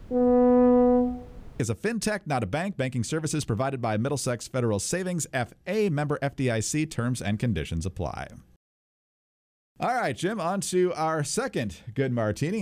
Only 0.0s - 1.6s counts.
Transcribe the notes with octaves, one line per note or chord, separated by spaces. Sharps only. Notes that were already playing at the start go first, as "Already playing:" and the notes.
B3